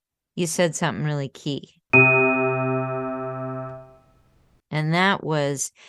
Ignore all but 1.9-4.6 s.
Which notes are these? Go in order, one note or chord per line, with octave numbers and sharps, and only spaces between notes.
C3 D#7